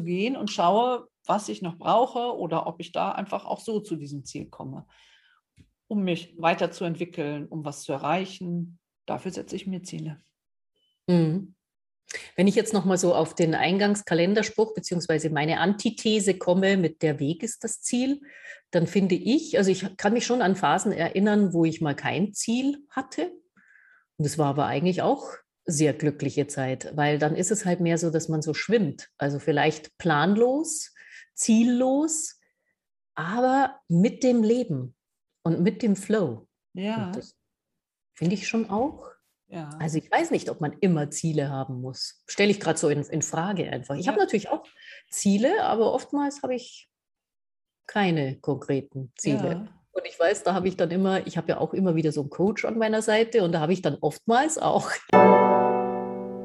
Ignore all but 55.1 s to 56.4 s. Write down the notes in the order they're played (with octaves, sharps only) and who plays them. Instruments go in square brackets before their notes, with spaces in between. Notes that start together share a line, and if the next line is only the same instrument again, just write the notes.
[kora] B2 G3 B3 A4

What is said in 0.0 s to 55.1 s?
gehen und schaue, was ich noch brauche oder ob ich da einfach auch so zu diesem Ziel komme, um mich weiterzuentwickeln, um was zu erreichen. Dafür setze ich mir Ziele. Mhm. Wenn ich jetzt nochmal so auf den Eingangskalenderspruch beziehungsweise meine Antithese komme, mit der Weg ist das Ziel, dann finde ich, also ich kann mich schon an Phasen erinnern, wo ich mal kein Ziel hatte. Und es war aber eigentlich auch sehr glückliche Zeit, weil dann ist es halt mehr so, dass man so schwimmt. Also vielleicht planlos, ziellos, aber mit dem Leben und mit dem Flow. Ja. Finde ich schon auch. Ja. Also ich weiß nicht, ob man immer Ziele haben muss. Stelle ich gerade so in, in, Frage einfach. Ich ja. habe natürlich auch Ziele, aber oftmals habe ich keine konkreten Ziele. Ja. Und ich weiß, da habe ich dann immer, ich habe ja auch immer wieder so einen Coach an meiner Seite und da habe ich dann oftmals auch